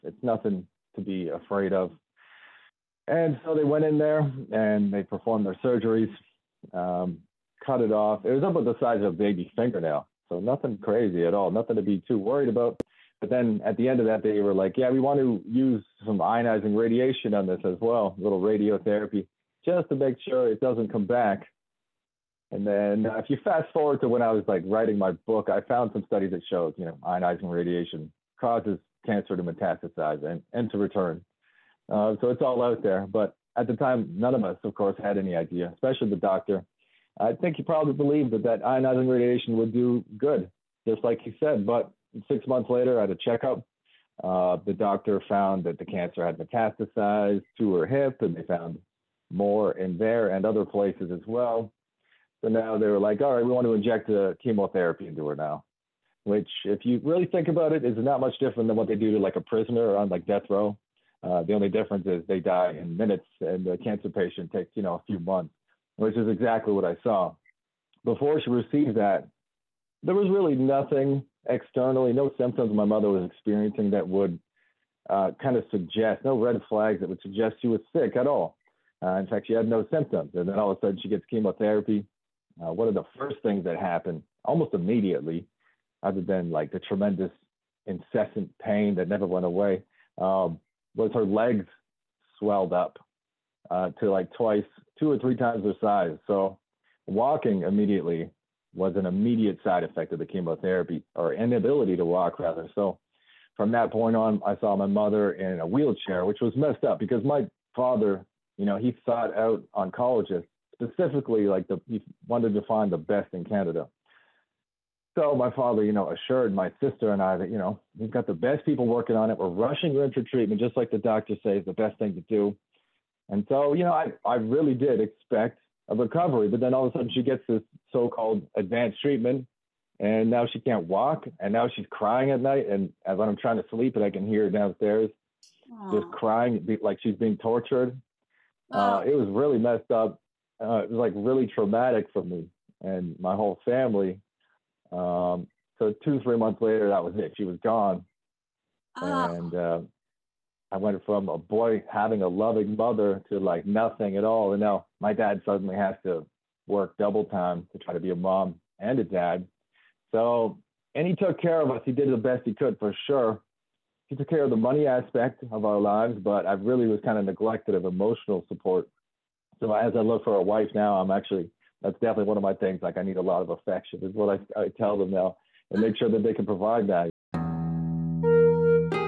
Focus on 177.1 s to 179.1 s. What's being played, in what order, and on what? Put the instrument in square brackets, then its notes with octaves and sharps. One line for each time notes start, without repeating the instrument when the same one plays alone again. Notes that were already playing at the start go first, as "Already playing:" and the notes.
[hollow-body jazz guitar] E2
[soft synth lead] A#4
[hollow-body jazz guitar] G4 G#4